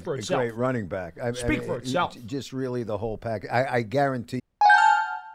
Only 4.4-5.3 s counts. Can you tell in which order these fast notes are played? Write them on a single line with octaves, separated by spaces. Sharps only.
G#5 F#5 G6 A5 F6